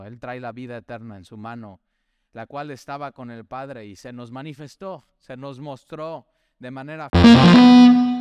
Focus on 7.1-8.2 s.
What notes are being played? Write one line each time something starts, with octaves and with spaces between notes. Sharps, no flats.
F2
A#3
C3
F3
B3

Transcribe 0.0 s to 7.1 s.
Él trae la vida eterna en su mano, la cual estaba con el Padre y se nos manifestó, se nos mostró de manera